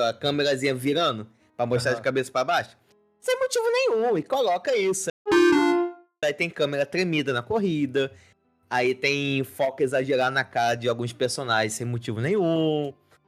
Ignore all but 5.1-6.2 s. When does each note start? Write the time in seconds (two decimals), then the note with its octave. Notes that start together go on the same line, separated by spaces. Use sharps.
5.27 G#4
5.32 D#4 F4 G4
5.52 D4
5.58 F4